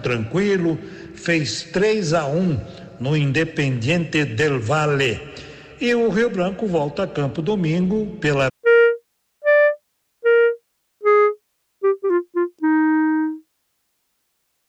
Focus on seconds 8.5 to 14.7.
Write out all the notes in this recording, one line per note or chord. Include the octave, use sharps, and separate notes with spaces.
A#4
D5
A#4
G#4
G4
G4
F4
F4
D#4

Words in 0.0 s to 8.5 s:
tranquilo, fez 3 a 1 no Independiente del Valle. E o Rio Branco volta a campo domingo pela